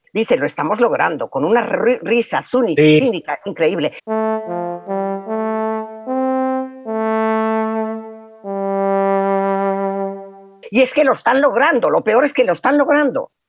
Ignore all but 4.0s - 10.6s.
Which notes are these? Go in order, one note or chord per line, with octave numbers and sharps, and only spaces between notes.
A3
F3
G3
A3
C4
A3
G3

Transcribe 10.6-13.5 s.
Y es que lo están logrando, lo peor es que lo están logrando.